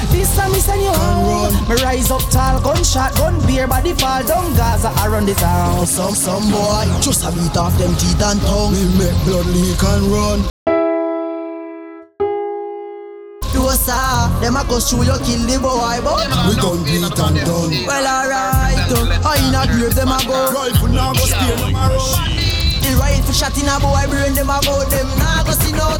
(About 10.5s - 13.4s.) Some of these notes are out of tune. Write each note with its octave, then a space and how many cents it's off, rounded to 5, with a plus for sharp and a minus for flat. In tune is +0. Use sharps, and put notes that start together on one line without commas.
E4 +0 G#4 -40 E5 +0
F4 +0 G#4 -30